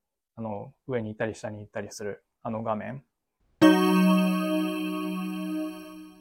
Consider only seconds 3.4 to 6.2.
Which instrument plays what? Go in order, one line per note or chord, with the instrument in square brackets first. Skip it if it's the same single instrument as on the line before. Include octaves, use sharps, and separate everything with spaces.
[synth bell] F#3 D#4 D#5 C#6 E7 G7